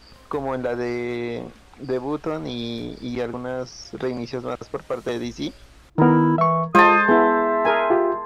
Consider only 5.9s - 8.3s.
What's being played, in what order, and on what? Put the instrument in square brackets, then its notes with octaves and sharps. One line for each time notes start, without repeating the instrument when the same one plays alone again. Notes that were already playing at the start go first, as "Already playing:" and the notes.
[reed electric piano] D#3 B3 [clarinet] E4 [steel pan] A#4
[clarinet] E3 [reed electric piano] E5 C#6
[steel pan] G#3 [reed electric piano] F4 [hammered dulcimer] C5 A5 [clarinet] D#6
[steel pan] B3 E4 [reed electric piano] G#4 [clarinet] E5
[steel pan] G#4 A#4 G#5
[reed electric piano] F4 G4